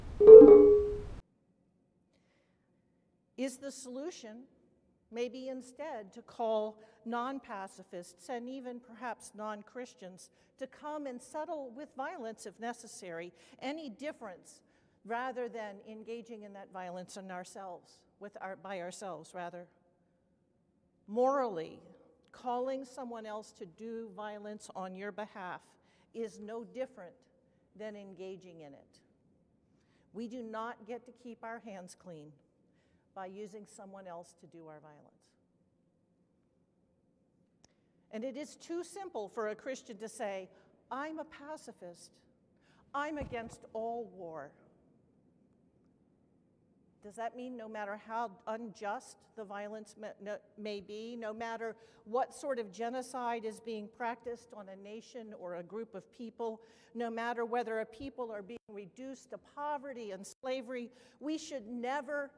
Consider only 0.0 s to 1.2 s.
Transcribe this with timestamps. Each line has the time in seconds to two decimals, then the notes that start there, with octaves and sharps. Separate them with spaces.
0.20 G#4
0.27 A4
0.34 B4
0.41 D4
0.48 G#4